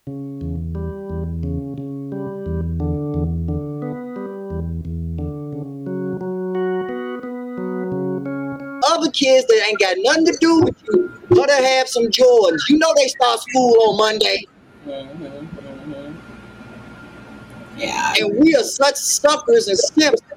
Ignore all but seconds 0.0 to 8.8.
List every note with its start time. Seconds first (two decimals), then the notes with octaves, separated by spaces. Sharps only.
0.07 C#3
0.41 E2
0.75 G3
1.09 E2
1.43 C#3
1.78 C#3
2.12 G3
2.46 E2
2.80 D3
3.14 E2
3.48 D3
3.82 B3
4.16 G3
4.50 E2
4.85 E2
5.19 D3
5.53 C#3
5.87 F#3
6.21 F#3
6.55 F#4
6.89 B3
7.23 B3
7.58 F#3
7.92 C#3
8.26 C#4
8.60 C#4